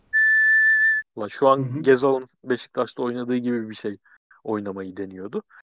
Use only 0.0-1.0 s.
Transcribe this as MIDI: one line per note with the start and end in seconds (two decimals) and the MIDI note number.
0.14 0.98 93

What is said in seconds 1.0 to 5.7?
Şu an. Gezal'ın Beşiktaş'ta oynadığı gibi bir şey oynamayı deniyordu.